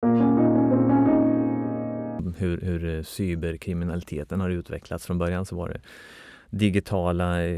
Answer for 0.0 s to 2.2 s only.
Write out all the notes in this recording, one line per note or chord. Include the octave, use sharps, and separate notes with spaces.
A#2 A#3
C#4
A#2 D#4
C#4
A#2 C4
C#4
A#2 D#4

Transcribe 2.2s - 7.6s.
hur, hur eh, cyberkriminaliteten har utvecklats. Från början så var det digitala